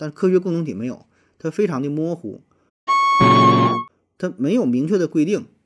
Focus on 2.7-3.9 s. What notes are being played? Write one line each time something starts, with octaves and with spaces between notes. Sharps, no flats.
C#6
A#2 C#3 F#3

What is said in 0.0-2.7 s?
但是科学共同体没有。它非常的模糊，